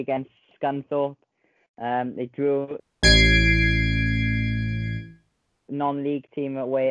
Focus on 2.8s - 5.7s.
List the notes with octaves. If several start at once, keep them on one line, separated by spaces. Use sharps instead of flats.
A1 G#6 C7 D7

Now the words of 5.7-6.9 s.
non-league team away